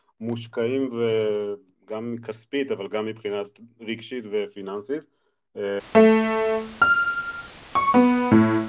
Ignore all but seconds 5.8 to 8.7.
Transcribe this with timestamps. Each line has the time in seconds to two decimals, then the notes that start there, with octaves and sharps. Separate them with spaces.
5.95 A3
6.82 F6
7.75 C#6
7.94 B3
8.31 A2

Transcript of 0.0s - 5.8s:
מושקעים וגם כספית, אבל גם מבחינת רגשית ופיננסית. Uh,